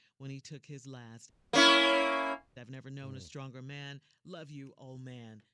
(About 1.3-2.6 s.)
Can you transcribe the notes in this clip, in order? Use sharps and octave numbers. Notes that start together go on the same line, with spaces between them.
A#3 C#4 E4